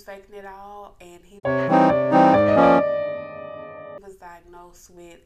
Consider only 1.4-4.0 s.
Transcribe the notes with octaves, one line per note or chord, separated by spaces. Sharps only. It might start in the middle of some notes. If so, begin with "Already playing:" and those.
C3 C#5
E3 G3 C4 D#4
C3 D5
E3 G3 C4 D#4
G#2 D5
D#5
F3 A#3 C#4
D5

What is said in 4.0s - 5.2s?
was diagnosed with